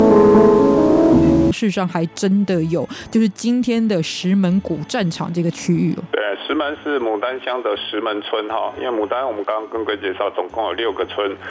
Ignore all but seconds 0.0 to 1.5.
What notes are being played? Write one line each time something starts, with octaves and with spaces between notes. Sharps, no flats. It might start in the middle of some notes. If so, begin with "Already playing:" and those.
Already playing: G#2 E3 A3 B3 C#4 D#4
G#3
A3
C#4
D#4
F#4
E4
D#2 C#3 E3 E4
C#4